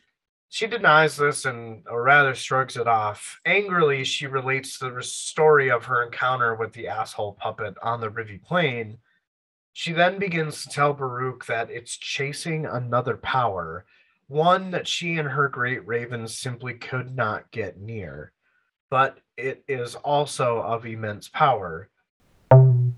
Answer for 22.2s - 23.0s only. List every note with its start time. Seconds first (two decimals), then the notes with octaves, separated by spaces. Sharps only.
22.51 C3
22.70 B2